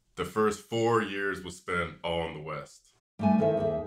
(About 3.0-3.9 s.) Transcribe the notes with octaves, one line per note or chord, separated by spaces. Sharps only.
G3 A3 G#5
D#3 E4 A4 C5 E5
D#2 G#4 E5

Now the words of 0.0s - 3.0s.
the first four years was spent all in the West.